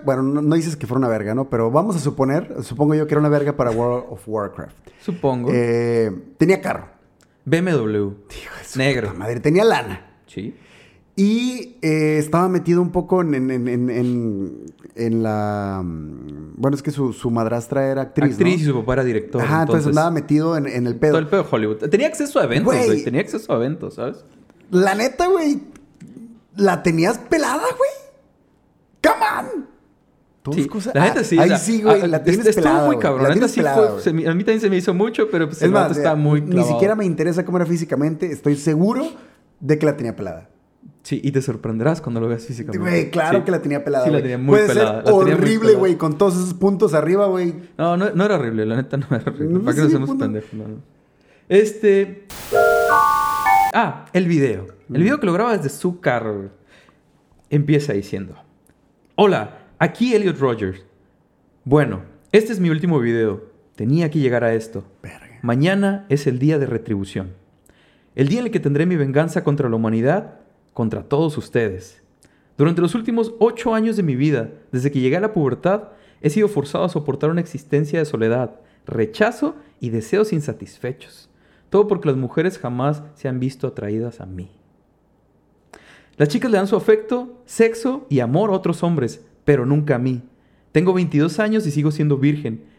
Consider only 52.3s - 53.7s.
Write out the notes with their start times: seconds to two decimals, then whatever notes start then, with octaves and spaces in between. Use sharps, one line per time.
52.52 G#4 A#4 C5 D#5 F5 F6
52.88 A5 A#5 C#6 D6 F#6
53.45 G5 A5 B5 A6 C#7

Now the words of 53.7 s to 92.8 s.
Ah, el video. El video que lo graba desde su carro. güey. Empieza diciendo: Hola, aquí Elliot Rogers. Bueno, este es mi último video. Tenía que llegar a esto. Verga. Mañana es el día de retribución. El día en el que tendré mi venganza contra la humanidad, contra todos ustedes. Durante los últimos ocho años de mi vida, desde que llegué a la pubertad, he sido forzado a soportar una existencia de soledad, rechazo y deseos insatisfechos. Todo porque las mujeres jamás se han visto atraídas a mí. Las chicas le dan su afecto, sexo y amor a otros hombres, pero nunca a mí. Tengo 22 años y sigo siendo virgen.